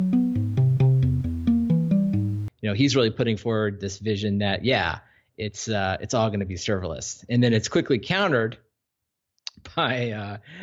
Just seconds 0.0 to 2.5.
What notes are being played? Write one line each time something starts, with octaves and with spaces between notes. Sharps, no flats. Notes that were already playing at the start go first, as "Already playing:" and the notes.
Already playing: F#3
B3
G#2
C3
C3
E2
E2
A#3
E3
G3
G#2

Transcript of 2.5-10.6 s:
You know, he's really putting forward this vision that, yeah, it's uh, it's all going to be serverless. And then it's quickly countered by uh,